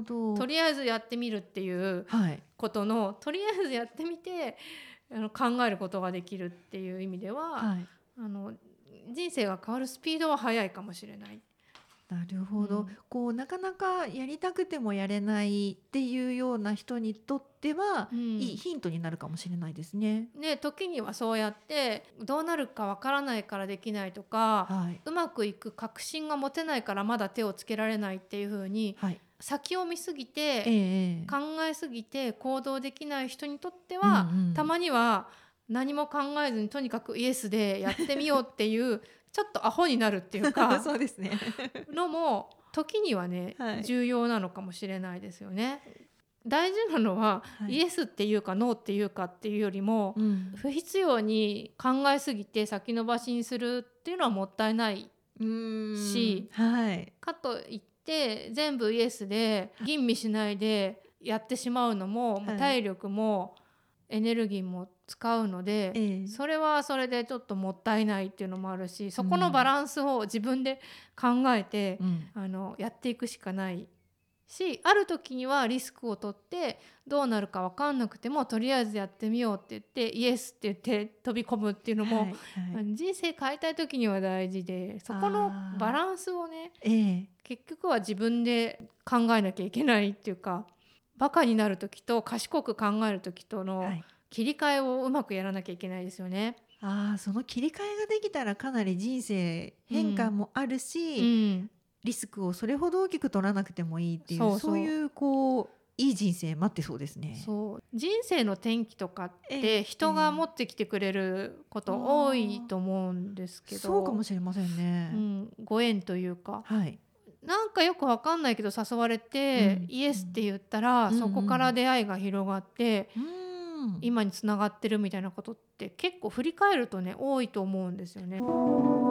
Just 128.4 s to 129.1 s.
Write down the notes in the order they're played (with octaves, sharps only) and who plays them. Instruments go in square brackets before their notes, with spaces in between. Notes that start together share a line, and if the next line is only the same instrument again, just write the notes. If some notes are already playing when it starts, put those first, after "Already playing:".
Already playing: [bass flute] B3
[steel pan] E4
D4
C#4
D4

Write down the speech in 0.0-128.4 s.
とりあえずやってみるっていうことの、はい、とりあえずやってみてあの考えることができるっていう意味では、はい、あの人生が変わるスピードは速いかもしれない。なるほど、うん、こうなかなかやりたくてもやれないっていうような人にとっては、うん、いいヒントになるかもしれないですね。ね時にはそうやってどうなるかわからないからできないとか、はい、うまくいく確信が持てないからまだ手をつけられないっていうふうに、はい、先を見すぎて、えー、考えすぎて行動できない人にとっては、うんうん、たまには何も考えずにとにかくイエスでやってみようっていうちょっとアホになるっていうか そうですね。のも時にはね、はい、重要なのかもしれないですよね。大事なのは、はい、イエスっていうかノーっていうかっていうよりも、うん、不必要に考えすぎて先延ばしにするっていうのはもったいないし、はい、かといって全部イエスで吟味しないでやってしまうのも、はい、体力もエネルギーも使うので、ええ、それはそれでちょっともったいないっていうのもあるしそこのバランスを自分で考えて、うん、あのやっていくしかないしある時にはリスクを取ってどうなるか分かんなくてもとりあえずやってみようって言ってイエスって言って飛び込むっていうのも、はいはい、人生変えたい時には大事でそこのバランスをね、え結局は自分で考えなきゃいけないっていうかバカになる時と賢く考え。る時との切り替えをうまくやらなきゃいけないですよね。あその切り替えができたらかなり人生変化もあるし、うん。うん、リスクをそれほど大きく取らなくてもいいっていうそういうこういい人生待ってそうですね。そう。人生の転機とかって人が持ってきてくれること多いと思うんですけど、そうかもしれませんね。うん、ご縁というか、はい、なんかよくわかんないけど誘われて、うん、イエスって言ったら、うん、そこから出会いが広がって、うん、今につながってるみたいなことって結構振り返るとね多いと思うんですよね。